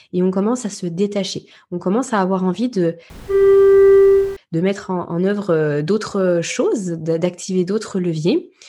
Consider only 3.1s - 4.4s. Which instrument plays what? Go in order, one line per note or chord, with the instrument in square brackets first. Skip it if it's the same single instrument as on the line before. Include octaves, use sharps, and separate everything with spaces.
[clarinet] G4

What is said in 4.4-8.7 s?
mettre en, en œuvre euh, d'autres choses, d'activer d'autres leviers.